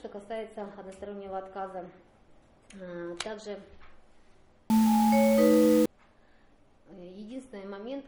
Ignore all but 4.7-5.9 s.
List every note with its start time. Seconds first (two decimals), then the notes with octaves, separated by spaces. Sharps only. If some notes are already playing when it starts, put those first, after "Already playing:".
Already playing: A3
4.86 G#5
5.00 A3
5.12 C#5
5.38 D#4 B4